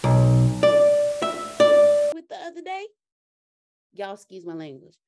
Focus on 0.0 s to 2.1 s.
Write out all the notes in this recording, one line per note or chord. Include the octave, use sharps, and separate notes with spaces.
B1
D5
E5
D5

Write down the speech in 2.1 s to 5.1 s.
with the other day, y'all excuse my language.